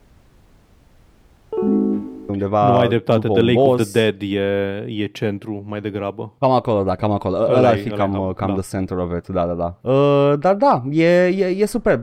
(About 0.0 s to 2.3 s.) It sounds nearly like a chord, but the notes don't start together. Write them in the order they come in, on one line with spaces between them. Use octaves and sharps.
A4 F#4 G#3 C4 D#4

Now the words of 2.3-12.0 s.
undeva nu ai dreptate. după The un Lake of boss. the Dead e, e centru mai degrabă. Cam acolo, da, cam acolo. Ăla Ăla ar e- fi ăla e cam, hub, cam da. the center of it, da, da, da. Uh, dar da, e, e, e super.